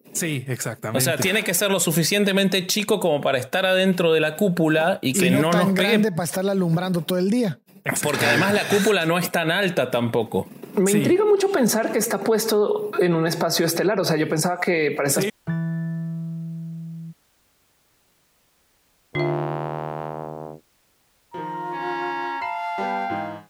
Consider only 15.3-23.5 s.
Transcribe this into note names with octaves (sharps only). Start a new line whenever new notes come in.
E3 A6
D#2 D3 F4 E5
D#3 F3 F4 A#5
C#4
F5 A5 B5 C7 E7
G3 B3 G5
G#2 E3 D#4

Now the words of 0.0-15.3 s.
Sí, exactamente. O sea, tiene que ser lo suficientemente chico como para estar adentro de la cúpula y que y no, no, tan nos pegue. grande para estarla alumbrando todo el día. Porque además la cúpula no es tan alta tampoco. Me Sí. intriga mucho pensar que está puesto en un espacio estelar. O sea, yo pensaba que para estas Sí.